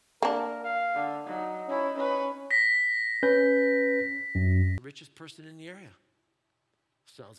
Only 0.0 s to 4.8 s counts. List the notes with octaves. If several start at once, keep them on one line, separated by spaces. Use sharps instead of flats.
A#3 D4 A#4
F5
D3
F#3 D#4
C#4 E4
C#4 B4
A#6 B6
C#4 B4 G6
F#2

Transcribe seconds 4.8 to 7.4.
richest person in the area. Sounds